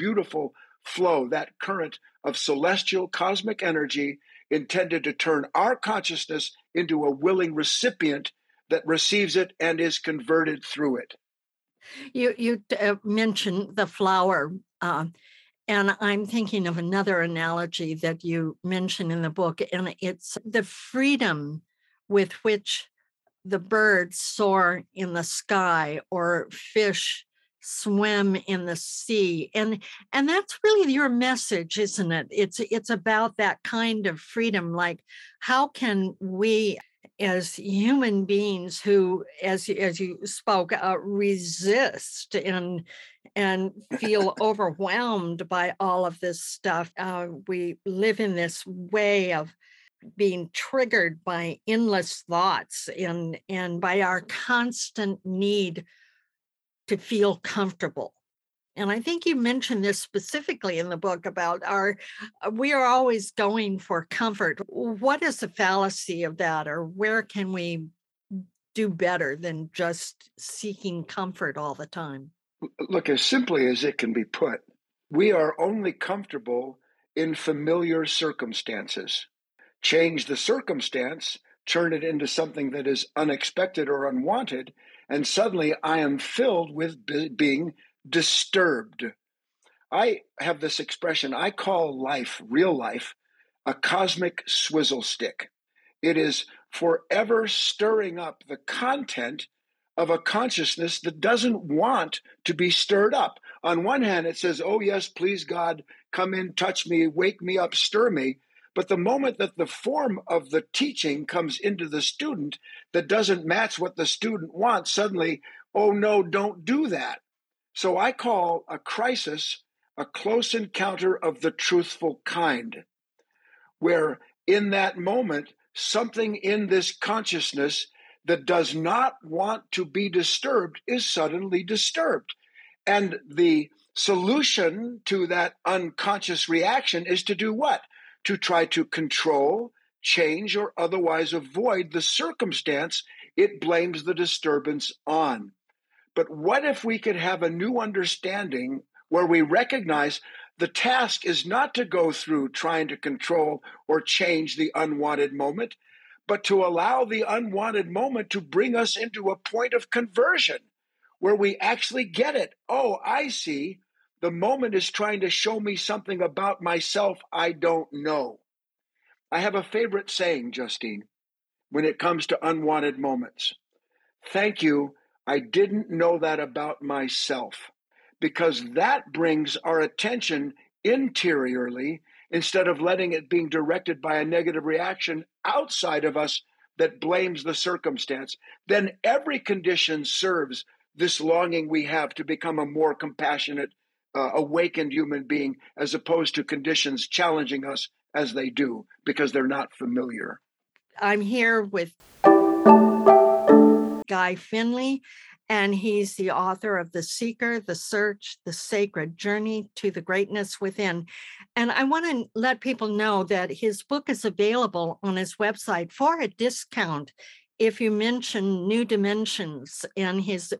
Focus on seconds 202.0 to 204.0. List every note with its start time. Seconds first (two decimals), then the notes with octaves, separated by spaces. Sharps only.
202.24 E4 G4 D5 G5
202.66 A3 G4 D5 A5
203.06 G4 E5 G5
203.48 A3 D4 A4 D5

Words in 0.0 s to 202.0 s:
beautiful flow, that current of celestial cosmic energy intended to turn our consciousness into a willing recipient that receives it and is converted through it. You you uh, mentioned the flower, uh, and I'm thinking of another analogy that you mention in the book, and it's the freedom with which the birds soar in the sky or fish swim in the sea. And and that's really your message isn't it? It's it's about that kind of freedom. Like how can we as human beings who as as you spoke uh, resist and and feel overwhelmed by all of this stuff uh, we live in this way of being triggered by endless thoughts and and by our constant need to feel comfortable and I think you mentioned this specifically in the book about our, uh, we are always going for comfort. What is the fallacy of that, or where can we do better than just seeking comfort all the time? Look, as simply as it can be put, we are only comfortable in familiar circumstances. Change the circumstance, turn it into something that is unexpected or unwanted, and suddenly I am filled with being disturbed. I have this expression, I call life, real life, a cosmic swizzle stick. It is forever stirring up the content of a consciousness that doesn't want to be stirred up. On one hand, it says, Oh, yes, please, God, come in, touch me, wake me up, stir me. But the moment that the form of the teaching comes into the student that doesn't match what the student wants, suddenly, oh no, don't do that. So I call a crisis a close encounter of the truthful kind, where in that moment, something in this consciousness that does not want to be disturbed is suddenly disturbed. And the solution to that unconscious reaction is to do what? To try to control, change, or otherwise avoid the circumstance it blames the disturbance on. But what if we could have a new understanding where we recognize the task is not to go through trying to control or change the unwanted moment, but to allow the unwanted moment to bring us into a point of conversion where we actually get it. Oh, I see. The moment is trying to show me something about myself I don't know. I have a favorite saying, Justine, when it comes to unwanted moments. Thank you I didn't know that about myself because that brings our attention interiorly instead of letting it being directed by a negative reaction outside of us that blames the circumstance. Then every condition serves this longing we have to become a more compassionate, uh, awakened human being as opposed to conditions challenging us as they do because they're not familiar. I'm here with